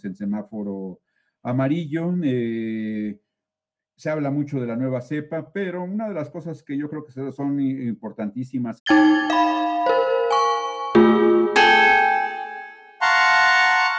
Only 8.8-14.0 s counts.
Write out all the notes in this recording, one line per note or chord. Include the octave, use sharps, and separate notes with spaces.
D#4 G5 G#6 A6 G7
F5 B5
A#4 C5
G#5 C#6
A3 F4 G#4
G#4 A4 G5
F5 F#5 A5 A#5 C6 C#6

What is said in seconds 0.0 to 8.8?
en semáforo amarillo. Eh, se habla mucho de la nueva cepa, pero una de las cosas que yo creo que son importantísimas